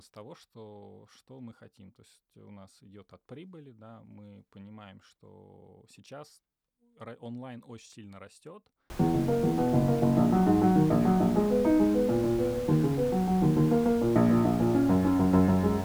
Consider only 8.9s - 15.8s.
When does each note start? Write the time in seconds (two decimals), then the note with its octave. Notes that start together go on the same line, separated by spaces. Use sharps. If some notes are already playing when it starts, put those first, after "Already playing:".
8.99 E2
9.14 F#1
9.28 A#3
9.43 E2
9.58 B2
9.73 F#1
9.88 A#3
10.02 F#1
10.17 A#1
10.32 F#3
10.46 G#2
10.62 F#3
10.76 D#3
10.90 A#1
11.05 F#3
11.20 A#1
11.36 G#3
11.50 B3
11.65 D#4
11.79 G#3
11.94 B3
12.09 A#2
12.23 A#2
12.39 B3
12.54 B3
12.68 D#2
12.83 C#3
12.97 B3
13.12 F#3
13.27 F#3
13.42 D#2
13.56 D#2
13.71 A#3
13.86 A#3
14.01 A#2
14.16 A#1
14.30 A#2
14.45 A#1
14.60 A#2
14.74 C#4
14.89 F#2
15.04 C#4
15.19 F#2
15.33 F#2
15.48 F#2
15.63 G#3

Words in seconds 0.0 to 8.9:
с того, что, что мы хотим. То есть у нас идет от прибыли, да, мы понимаем, что сейчас онлайн очень сильно растет,